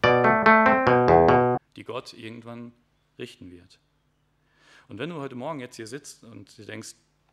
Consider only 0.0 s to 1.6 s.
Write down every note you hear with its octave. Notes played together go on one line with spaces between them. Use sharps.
B2 D5
A3
A3
C4
B2
E2
B2